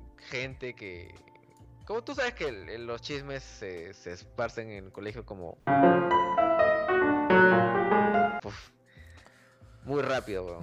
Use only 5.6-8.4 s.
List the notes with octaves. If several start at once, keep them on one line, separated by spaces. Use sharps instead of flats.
C#3
F3
B5
E4
D#5
F#4
D4
F#3
A#2
G4
G#3
F5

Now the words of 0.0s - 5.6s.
gente que... Como tú sabes que el- el- los chismes se, se esparcen en el colegio como...